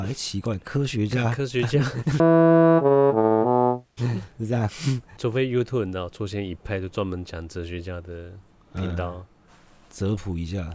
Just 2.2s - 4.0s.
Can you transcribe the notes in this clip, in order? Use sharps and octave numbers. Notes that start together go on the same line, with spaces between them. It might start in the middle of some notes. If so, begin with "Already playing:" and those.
Already playing: E3
C#3
A2
B2